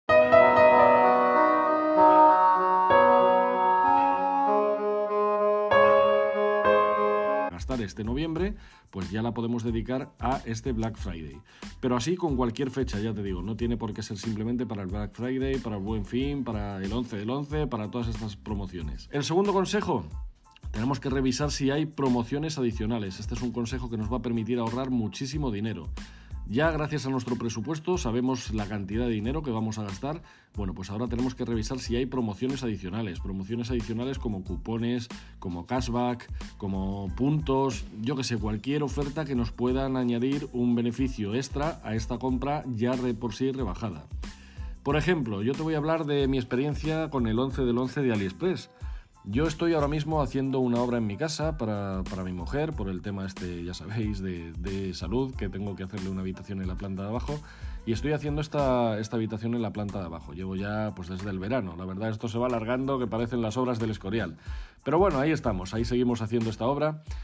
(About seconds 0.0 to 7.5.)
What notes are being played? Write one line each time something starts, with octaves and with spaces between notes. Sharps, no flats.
B3 D#5
E5
F#3
D#5
B3
D5
F#4
D#4
D#4
F#3
F#4
F#3
B3 C#5
F#3
F#3
C#4
C#4
G#3
G#3
G#3
G#3
G#3 C#5
G#3
G#3
G#3 C5
G#3
C#4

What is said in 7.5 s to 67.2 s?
gastar este noviembre, pues ya la podemos dedicar a este Black Friday. Pero así con cualquier fecha, ya te digo, no tiene por qué ser simplemente para el Black Friday, para el Buen Fin, para el 11 del 11, para todas estas promociones. El segundo consejo, tenemos que revisar si hay promociones adicionales. Este es un consejo que nos va a permitir ahorrar muchísimo dinero. Ya gracias a nuestro presupuesto sabemos la cantidad de dinero que vamos a gastar. Bueno, pues ahora tenemos que revisar si hay promociones adicionales. Promociones adicionales como cupones, como cashback, como puntos, yo que sé, cualquier oferta que nos puedan añadir un beneficio extra a esta compra ya de por sí rebajada. Por ejemplo, yo te voy a hablar de mi experiencia con el 11 del 11 de AliExpress. Yo estoy ahora mismo haciendo una obra en mi casa para, mi mujer, por el tema este, ya sabéis, de, salud, que tengo que hacerle una habitación en la planta de abajo. Y estoy haciendo esta, esta habitación en la planta de abajo. Llevo ya pues desde el verano. La verdad esto se va alargando, que parecen las obras del Escorial. Pero bueno, ahí estamos, ahí seguimos haciendo esta obra.